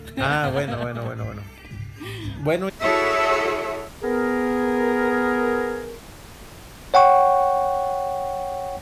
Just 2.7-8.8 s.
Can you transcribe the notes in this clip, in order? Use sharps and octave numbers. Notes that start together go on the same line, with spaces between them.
E4 F#4 G#4 A4 C#5 E5
B3 G#4 A#4
C#5 F#5 G5 C#6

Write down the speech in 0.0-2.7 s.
Ah, bueno, bueno, bueno, bueno. Bueno,